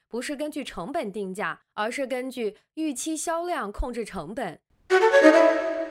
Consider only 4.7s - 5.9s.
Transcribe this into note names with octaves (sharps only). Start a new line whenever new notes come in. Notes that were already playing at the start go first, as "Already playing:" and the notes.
F#4
A4
C#5
D#4
E4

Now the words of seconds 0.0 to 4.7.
不是根据成本定价，而是根据预期销量控制成本。